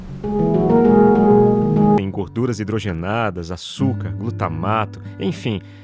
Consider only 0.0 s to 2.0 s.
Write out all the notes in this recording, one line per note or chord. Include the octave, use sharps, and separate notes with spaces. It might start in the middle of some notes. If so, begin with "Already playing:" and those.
Already playing: F#3
C#3
A#2 G#3 G#4
E3 A#3 E4
F#3 F#4
A#2 A#3 A#4
B2 G#3 G#4
A#3
F#3 G#3 G#4
B2
G#3
D#3
G#3 G#4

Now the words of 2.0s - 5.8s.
em gorduras hidrogenadas, açúcar, glutamato, enfim,